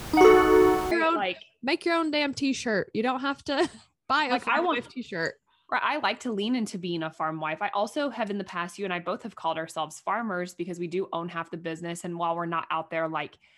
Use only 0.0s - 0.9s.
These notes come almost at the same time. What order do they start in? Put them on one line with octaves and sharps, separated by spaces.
D#4 F#5 F#4 A4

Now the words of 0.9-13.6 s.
your own like make your own damn t-shirt. You don't have to buy a like farm I want, wife t-shirt. Right. I like to lean into being a farm wife. I also have in the past, you and I both have called ourselves farmers because we do own half the business. And while we're not out there like